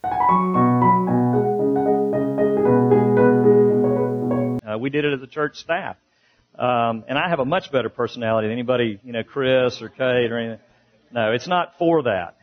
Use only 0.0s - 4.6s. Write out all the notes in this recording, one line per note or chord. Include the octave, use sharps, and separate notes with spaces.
F#5
G#5
B5
F#3 C#6
B2 C#6
F#3 B5
B2 G#5
G#3 F#5
C#3 D#5
F#5
G#3 D#5
C#3 D#5
G#3 D#5
G#4
B2 B4
G#3 G#4
B2 B4
G#3 G#4
B2
C#5
G#3 B4
B2
C#5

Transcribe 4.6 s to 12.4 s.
Uh, we did it as a church staff, um, and I have a much better personality than anybody, you know, Chris or Kate or anything. No, it's not for that.